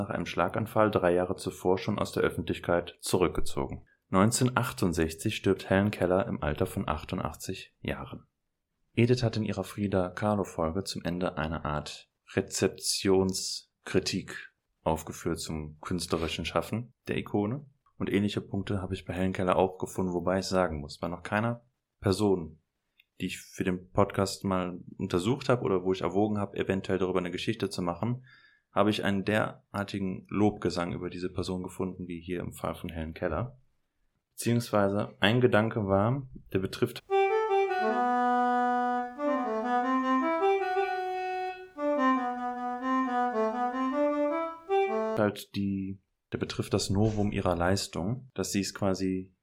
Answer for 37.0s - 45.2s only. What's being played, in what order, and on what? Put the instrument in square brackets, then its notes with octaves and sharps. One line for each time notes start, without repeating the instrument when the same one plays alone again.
[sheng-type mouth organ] G4
A4
G4
F#4
A3
B3
D4
C4
B3
A3
B3
C4
C4
E4
G4
F#4
G4
F#4
D4
C4
B3
B3
B3
C4
B3
A3
B3
C4
D4
D4
E4
G4
A3